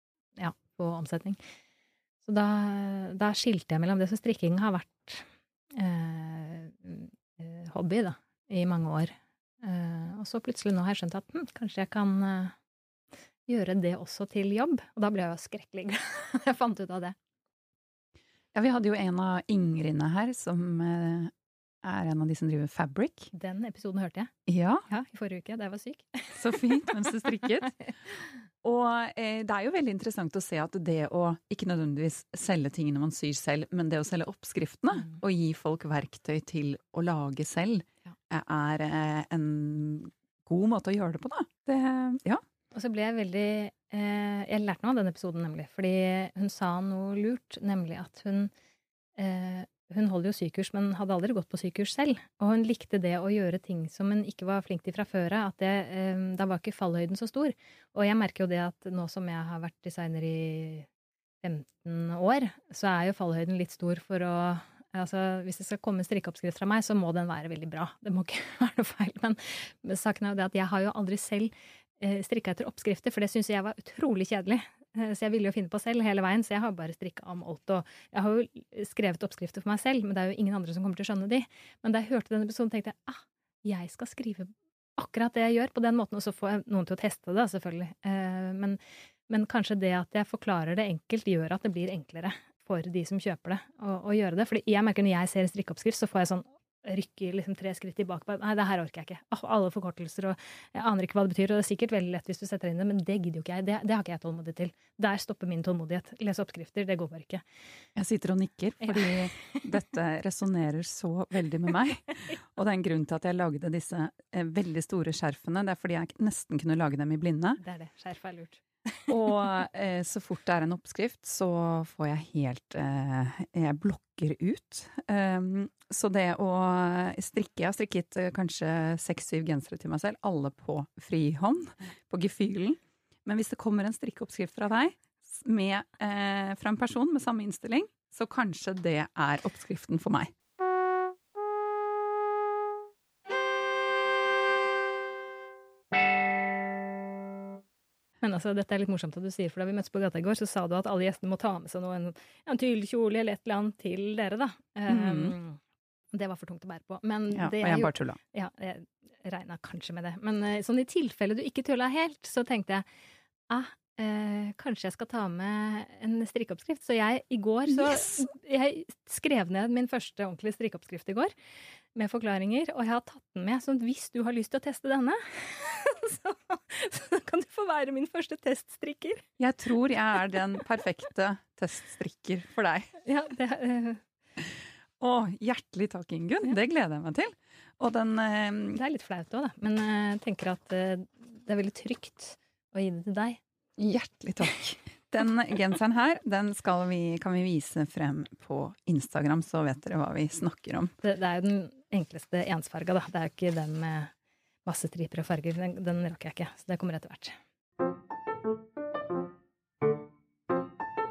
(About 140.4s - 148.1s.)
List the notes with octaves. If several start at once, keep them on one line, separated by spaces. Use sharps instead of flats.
F#4
G#4
G4 C5
G3 A4 F#5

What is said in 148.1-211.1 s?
Men altså, dette er litt morsomt at du sier, for da vi møttes på gata i går, så sa du at alle gjestene må ta med seg noe, en, en tyllkjole eller et eller annet til dere, da. Um, Det var for tungt å bære på. Men Ja, og det jeg jeg bare tulla. Ja, jeg regna kanskje med det. Men eh, sånn i tilfelle du ikke tulla helt, så tenkte jeg ah, eh, kanskje jeg skal ta med en strikkeoppskrift. Så jeg i går så Yes! Jeg skrev ned min første ordentlige strikkeoppskrift i går, med forklaringer, og jeg har tatt den med. Så hvis du har lyst til å teste denne, så, så kan du få være min første teststrikker. Jeg tror jeg er den perfekte teststrikker for deg. Ja, det, eh, Å, hjertelig takk, Ingunn. Det gleder jeg meg til. Og den eh, det er litt flaut òg, da. Men eh, jeg tenker at eh, det er veldig trygt å gi det til deg. Hjertelig takk. Den genseren her, den skal vi, kan vi vise frem på Instagram, så vet dere hva vi snakker om. Det, det er jo den enkleste ensfarga, da. Det er jo ikke den med masse striper og farger. Den, den rakk jeg ikke, så det kommer etter hvert.